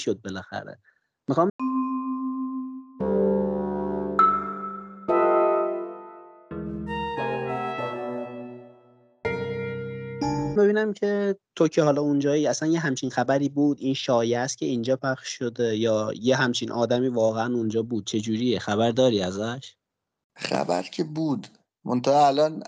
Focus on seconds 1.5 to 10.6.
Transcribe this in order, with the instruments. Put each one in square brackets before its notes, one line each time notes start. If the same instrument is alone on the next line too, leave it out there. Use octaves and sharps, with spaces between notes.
[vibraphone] C4
[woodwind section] D2 [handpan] G3
[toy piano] E6
[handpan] F4 B4 E5 [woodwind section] G4 A4 D#5
[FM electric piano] D2 E3 G#3
[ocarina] A#4 [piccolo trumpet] A#5
[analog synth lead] C3 [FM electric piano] A3 C5 A#5 [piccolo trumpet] G#5
[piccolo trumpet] E5 [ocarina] F#5
[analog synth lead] B2 [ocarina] D5 [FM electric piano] A5
[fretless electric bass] G2 C3 F#3 [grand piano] A#4 [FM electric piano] C7
[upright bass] F#1 C#2 [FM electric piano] D4 G#5 A5